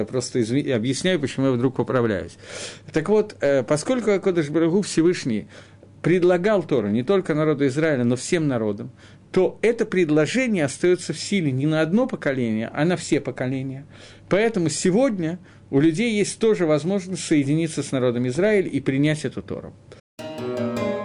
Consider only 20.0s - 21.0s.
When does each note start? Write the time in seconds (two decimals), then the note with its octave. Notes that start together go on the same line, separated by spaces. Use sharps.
20.19 D#3
20.38 B2
20.57 A#2
20.76 G#3